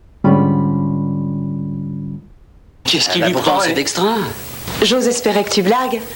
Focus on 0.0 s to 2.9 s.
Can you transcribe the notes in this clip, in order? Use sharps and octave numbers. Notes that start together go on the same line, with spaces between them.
G#2 D3 G3 C#4 F4 B5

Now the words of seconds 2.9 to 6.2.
qu'est-ce qui lui prend C'est extra. J'ose espérer que tu blagues.